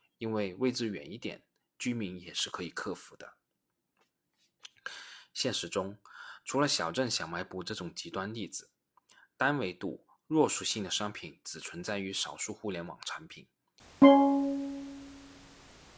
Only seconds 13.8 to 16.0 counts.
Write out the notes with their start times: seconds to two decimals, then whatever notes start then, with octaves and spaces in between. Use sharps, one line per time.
14.02 C#4 C6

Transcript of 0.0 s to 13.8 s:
因为位置远一点，居民也是可以克服的。现实中，除了小镇小卖部这种极端例子，单维度弱属性的商品只存在于少数互联网产品，